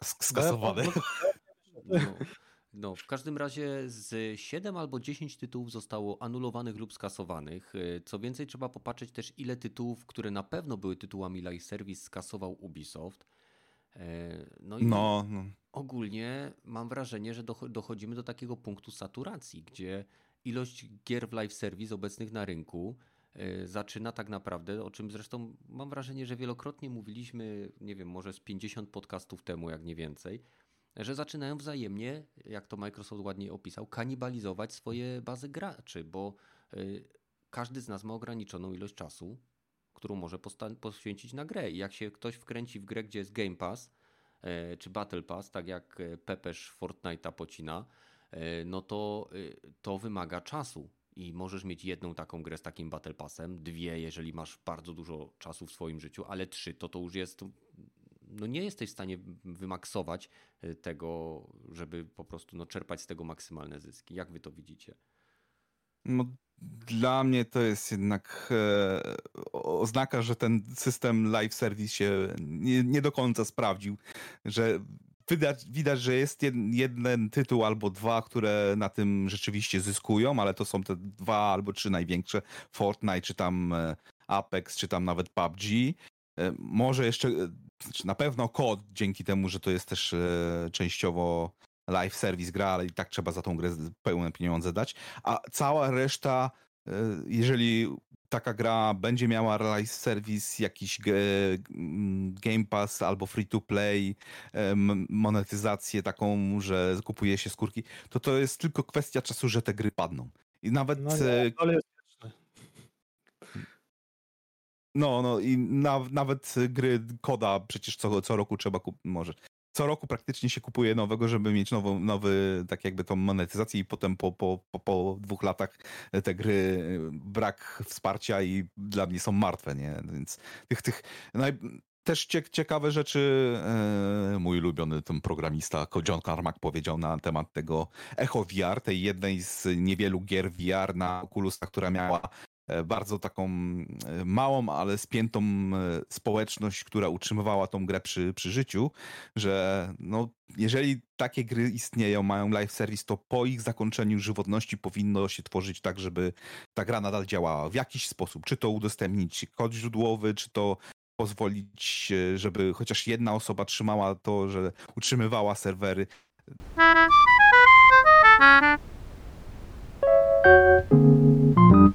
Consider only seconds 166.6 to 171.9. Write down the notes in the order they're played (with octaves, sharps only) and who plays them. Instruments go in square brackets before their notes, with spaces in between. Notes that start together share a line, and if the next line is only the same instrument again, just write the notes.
[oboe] E4
E4
D6
B5
G#5
B4
C6
C5
D#5
A4
C#4
D4
[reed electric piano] C#5 E5
E2 F#4 C#5 F#5 G6
D3 A#3 C4 G#4
A#2 F3 C6
F2 G3 D4 D#6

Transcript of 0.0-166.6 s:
sk- Skasowany. No, no, w każdym razie z 7 albo 10 tytułów zostało anulowanych lub skasowanych. Y, Co więcej, trzeba popatrzeć też, ile tytułów, które na pewno były tytułami live service, skasował Ubisoft. E, No i No, no. ogólnie mam wrażenie, że doch- dochodzimy do takiego punktu saturacji, gdzie ilość gier w live service obecnych na rynku y, zaczyna tak naprawdę, o czym zresztą mam wrażenie, że wielokrotnie mówiliśmy, nie wiem, może z 50 podcastów temu, jak nie więcej, że zaczynają wzajemnie, jak to Microsoft ładnie opisał, kanibalizować swoje bazy graczy, bo y, każdy z nas ma ograniczoną ilość czasu, którą może poświęcić na grę. I jak się ktoś wkręci w grę, gdzie jest Game Pass e, czy Battle Pass, tak jak e, Pepesz Fortnite'a pocina, e, no to e, to wymaga czasu. I możesz mieć jedną taką grę z takim Battle Passem, dwie, jeżeli masz bardzo dużo czasu w swoim życiu, ale trzy to to już jest no nie jesteś w stanie wymaksować e, tego, żeby po prostu no, czerpać z tego maksymalne zyski. Jak wy to widzicie? No, dla mnie to jest jednak e, oznaka, że ten system live service się nie, nie do końca sprawdził, że widać, widać, że jest jeden tytuł albo dwa, które na tym rzeczywiście zyskują, ale to są te dwa albo trzy największe, Fortnite, czy tam e, Apex, czy tam nawet PUBG. E, może jeszcze, e, znaczy na pewno kod, dzięki temu, że to jest też częściowo live service gra, ale i tak trzeba za tą grę pełne pieniądze dać, a cała reszta jeżeli taka gra będzie miała live service, jakiś Game Pass albo free to play, monetyzację taką, że kupuje się skórki, to to jest tylko kwestia czasu, że te gry padną. I nawet. No, nie, ale jest no, no i na, nawet gry koda przecież co, co roku trzeba kupić, może co roku praktycznie się kupuje nowego, żeby mieć nową, nowy, tak jakby tą monetyzację i potem po, po, po, po dwóch latach te gry brak wsparcia i dla mnie są martwe, nie? Więc tych, tych naj... też ciekawe rzeczy e, mój ulubiony ten programista John Carmack powiedział na temat tego Echo VR, tej jednej z niewielu gier VR na Oculusach, która miała bardzo taką e, małą, ale spiętą e, społeczność, która utrzymywała tą grę przy, przy życiu, że no, jeżeli takie gry istnieją, mają live service, to po ich zakończeniu żywotności powinno się tworzyć tak, żeby ta gra nadal działała w jakiś sposób. Czy to udostępnić kod źródłowy, czy to pozwolić, żeby chociaż jedna osoba trzymała to, że utrzymywała serwery.